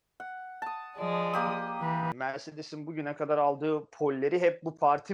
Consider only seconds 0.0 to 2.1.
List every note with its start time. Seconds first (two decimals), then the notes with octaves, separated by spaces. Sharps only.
0.20 F#5
0.62 A5 D#6
0.96 F3 G#3 D5
1.33 A#3 G4 D#6
1.80 E3 B4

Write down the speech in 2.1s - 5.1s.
Mercedes'in bugüne kadar aldığı polleri hep bu parti